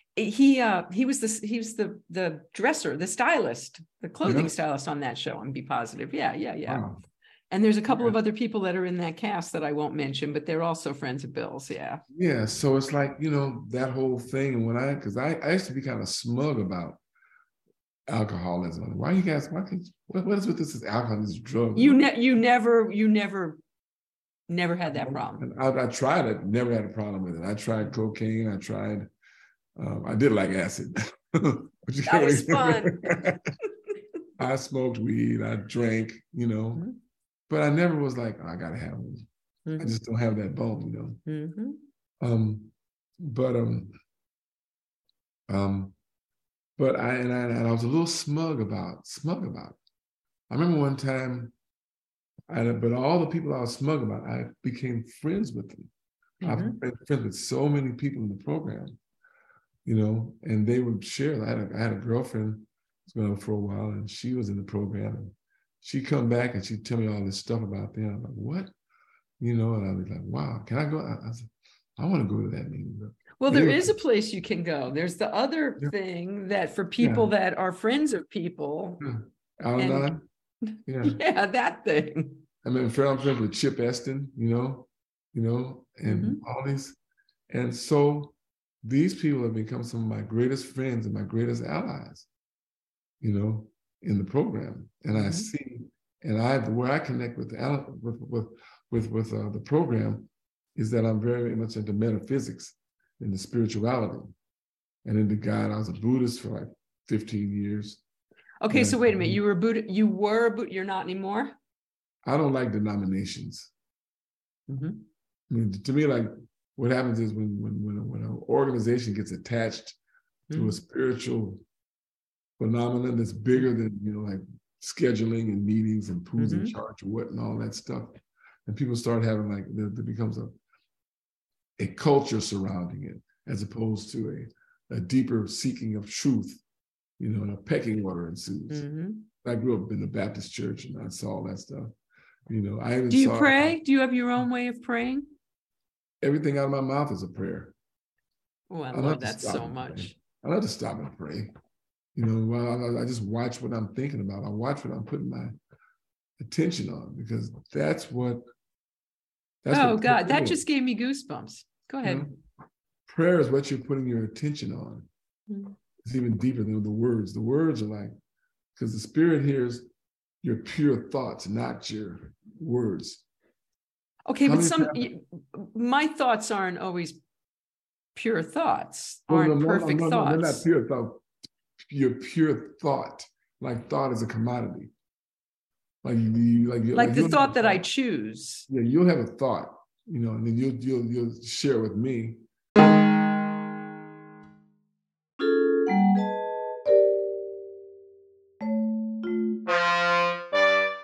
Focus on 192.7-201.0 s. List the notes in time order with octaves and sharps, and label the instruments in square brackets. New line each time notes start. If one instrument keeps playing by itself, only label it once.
[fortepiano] D#3 G#3
[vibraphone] C#4 D#4 F4 F#4 G#4 A4
G3 A#3 F#5
G#4 B4 D#5 A5
[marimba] G4 A#4 C5 D5
A3 C#5
A3 F4
[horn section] F3
G2 D5